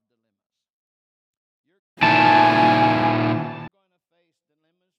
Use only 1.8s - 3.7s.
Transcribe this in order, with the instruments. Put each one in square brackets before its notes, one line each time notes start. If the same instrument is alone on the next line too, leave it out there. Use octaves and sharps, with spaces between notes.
[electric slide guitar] A#2 D#3 E4 [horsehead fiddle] G#5 [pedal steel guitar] A5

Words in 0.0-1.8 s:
dilemmas. You're